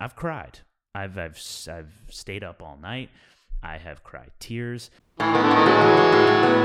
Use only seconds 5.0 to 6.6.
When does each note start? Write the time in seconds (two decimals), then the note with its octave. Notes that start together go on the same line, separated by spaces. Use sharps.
5.20 A2 E3
5.32 D#3 B3
5.43 D3
5.51 A2 D#3
5.66 F#3 G#3
5.81 E3
5.97 G#3
6.12 A2
6.27 A2
6.43 B3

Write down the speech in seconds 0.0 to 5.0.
I've cried. I've I've I've stayed up all night. I have cried tears.